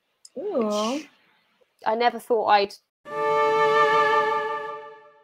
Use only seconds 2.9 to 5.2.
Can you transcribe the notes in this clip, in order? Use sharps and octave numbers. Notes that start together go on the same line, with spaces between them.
A4 D5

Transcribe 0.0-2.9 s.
Ooh. I never thought I'd